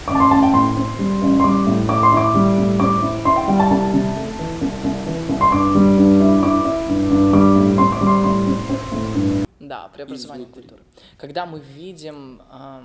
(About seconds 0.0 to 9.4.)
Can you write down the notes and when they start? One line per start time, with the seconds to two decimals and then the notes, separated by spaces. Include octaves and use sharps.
0.08 A1 D6
0.15 A5
0.20 C6
0.31 A1 A5
0.43 G5
0.54 A2 C6
0.77 C4
0.99 G3
1.21 A1
1.40 C6
1.44 G3 D6
1.67 A2
1.89 A2 D6
2.03 C6
2.12 E4 D6
2.35 G3
2.58 A2
2.80 C4 D6
3.02 E4
3.25 E4 C6
3.36 G5
3.48 G3 G5
3.60 A5
3.71 C2 A5
3.93 C3
4.16 A3
4.39 E3
4.61 C2
4.84 C2
5.07 E3
5.29 C2
5.41 C6
5.52 G2 D6
5.75 G3
5.98 G2
6.20 E4
6.42 E4 D6
6.65 E4
6.88 G2
7.10 G2
7.33 G3 D6
7.56 A2
7.78 C4 C6
7.92 D6
8.01 G3
8.07 C6
8.24 A2 C6
8.47 C4
8.69 C4
8.92 A2
9.14 G2